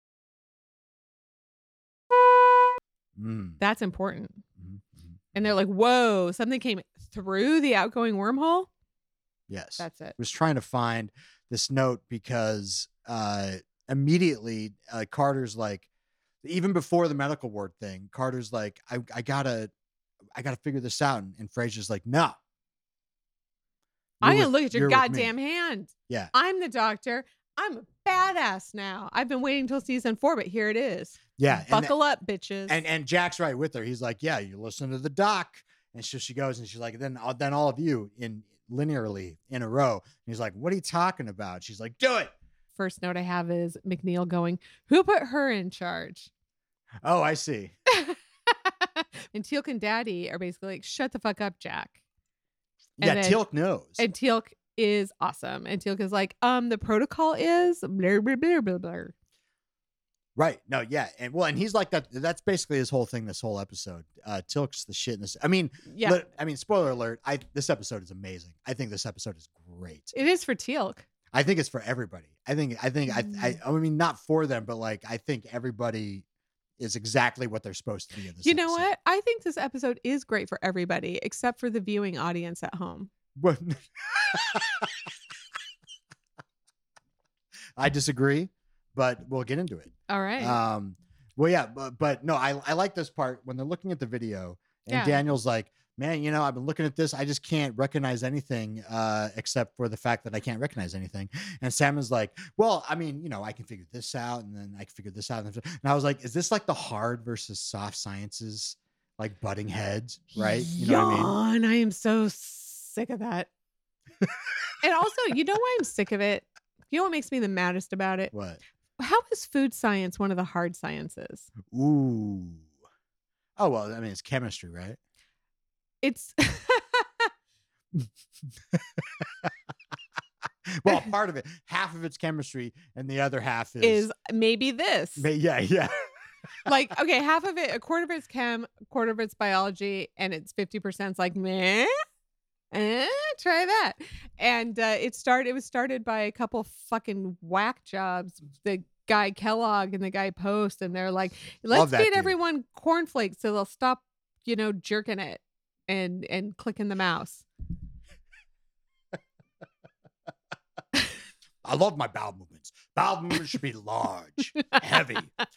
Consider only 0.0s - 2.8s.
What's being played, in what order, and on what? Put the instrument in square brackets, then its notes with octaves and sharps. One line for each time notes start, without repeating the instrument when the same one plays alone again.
[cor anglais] B4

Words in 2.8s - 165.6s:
Mm. That's important. Mhm, mhm. and they're like, "Whoa, something came through the outgoing wormhole." Yes. That's it. was trying to find this note because uh immediately uh, Carter's like even before the medical ward thing, Carter's like, I, I gotta I gotta figure this out. And, and Fraiser's like, no. I'm gonna look at your you're with me." goddamn hand. Yeah. I'm the doctor. I'm a badass now. I've been waiting till season four, but here it is. Yeah. Buckle up, bitches. and and Jack's right with her. He's like, Yeah, you listen to the doc. And so she goes and she's like, then uh, then all of you in linearly in a row. And he's like, What are you talking about? She's like, Do it. First note I have is McNeil going, "Who put her in charge?" Oh, I see. and Teal'c and Daddy are basically like, "Shut the fuck up, Jack." Yeah, And then- Teal'c knows. And Teal'c is awesome. And Teal'c is like, "Um, the protocol is blah blah blah blah blah." Right. No, yeah. And well, and he's like that. That's basically his whole thing this whole episode. Uh Teal'c's the shit in this. I mean, Yeah, li- I mean, spoiler alert, I this episode is amazing. I think this episode is great. it is for Teal'c. I think it's for everybody. I think I think I I, I mean not for them, but like I think everybody is exactly what they're supposed to be in this. You know episode. what? I think this episode is great for everybody except for the viewing audience at home. I disagree, but we'll get into it. All right. Um, well, yeah, but, but no, I, I like this part when they're looking at the video and Yeah. Daniel's like, man, you know, I've been looking at this. I just can't recognize anything uh, except for the fact that I can't recognize anything. And Sam is like, well, I mean, you know, I can figure this out and then I can figure this out. And I was like, is this like the hard versus soft sciences, like butting heads, right? You know what I mean? Yawn. I am so sick of that. and also, you know why I'm sick of it? You know what makes me the maddest about it? What? How is food science one of the hard sciences? Ooh. Oh, well, I mean, it's chemistry, right? It's Well, part of it, half of it's chemistry and the other half is, is maybe this. Ma- yeah, yeah. like okay, half of it, a quarter of it's chem, a quarter of it's biology, and it's fifty percent like meh. Eh, try that. And uh, it started. It was started by a couple fucking whack jobs. The guy Kellogg and the guy Post, and they're like, let's feed everyone cornflakes so they'll stop, you know, jerking it and and clicking the mouse. I love my bowel movements. Bowel movements should be large, heavy,